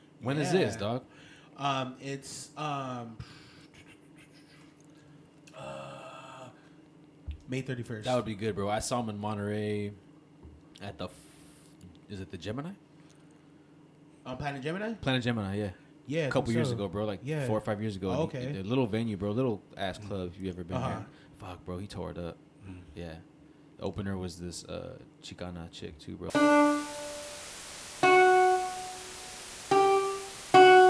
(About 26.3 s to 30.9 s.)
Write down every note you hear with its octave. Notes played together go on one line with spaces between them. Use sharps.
D4
F#4
G4
F#4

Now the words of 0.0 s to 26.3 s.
When is Yeah. this, dog? Um, it's um, uh, May thirty first. That would be good, bro. I saw him in Monterey at the. F- is it the Gemini? on Planet Gemini. Planet Gemini, yeah. Yeah, a couple years so. ago, bro. Like Yeah. four or five years ago. Oh, okay. A little venue, bro. Little ass club. If you ever been Uh-huh. there. Fuck, bro. He tore it up. Yeah. The opener was this uh, Chicana chick too, bro.